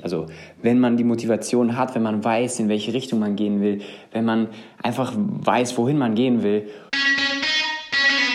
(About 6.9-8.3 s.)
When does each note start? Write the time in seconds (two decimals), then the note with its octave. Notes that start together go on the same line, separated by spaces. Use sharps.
6.93 C#4
7.19 C#4
7.44 D#4
7.93 C#4
8.10 C#4
8.18 B3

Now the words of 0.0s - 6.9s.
Also wenn man die Motivation hat, wenn man weiß, in welche Richtung man gehen will, wenn man einfach weiß, wohin man gehen will,